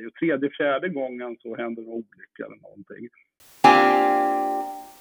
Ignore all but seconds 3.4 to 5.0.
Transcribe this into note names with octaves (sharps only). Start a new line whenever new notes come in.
A#3 C4 D4 F4 G4 G#5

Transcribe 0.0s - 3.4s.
Och tredje, fjärde gången så händer en olycka eller någonting.